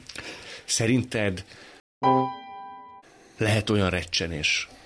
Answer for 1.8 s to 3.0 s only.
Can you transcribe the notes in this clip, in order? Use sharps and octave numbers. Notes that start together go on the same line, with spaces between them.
C3 G5 B5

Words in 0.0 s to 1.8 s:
Szerinted